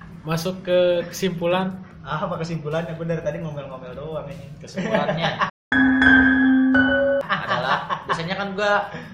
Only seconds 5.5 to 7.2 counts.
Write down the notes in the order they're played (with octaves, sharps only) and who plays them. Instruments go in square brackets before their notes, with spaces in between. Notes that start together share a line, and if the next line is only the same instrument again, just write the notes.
[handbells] C4 [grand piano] G#6
[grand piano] G#6
[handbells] C4 [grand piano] G6
[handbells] C4
[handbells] C#5 [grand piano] F#6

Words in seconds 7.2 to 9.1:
adalah biasanya kan gua